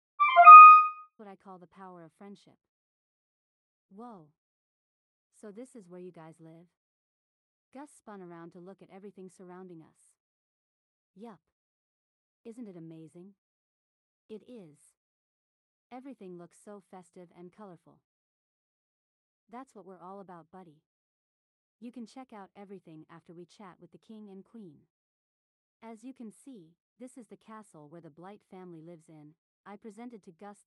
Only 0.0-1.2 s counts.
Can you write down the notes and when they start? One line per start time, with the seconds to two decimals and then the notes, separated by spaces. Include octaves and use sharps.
0.21 D6
0.29 C6
0.37 F5
0.45 D#6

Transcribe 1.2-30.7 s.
what I call the power of friendship. Whoa. So this is where you guys live? Gus spun around to look at everything surrounding us. Yup. Isn't it amazing? It is. Everything looks so festive and colorful. That's what we're all about, buddy. You can check out everything after we chat with the king and queen. As you can see, this is the castle where the Blight family lives in. I presented to Gus